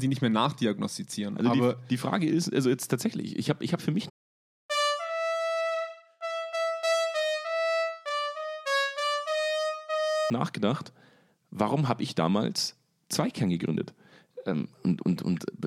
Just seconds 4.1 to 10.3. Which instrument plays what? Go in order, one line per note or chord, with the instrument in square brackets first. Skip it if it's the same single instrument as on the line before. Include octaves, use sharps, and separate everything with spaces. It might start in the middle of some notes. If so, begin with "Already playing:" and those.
[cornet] D5
E5
E5
E5
E5
D#5
E5
D5
D#5
C#5
D5
D#5
D#5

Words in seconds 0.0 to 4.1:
sie nicht mehr nachdiagnostizieren. Also aber die, die Frage ist, also jetzt tatsächlich, ich habe ich hab für mich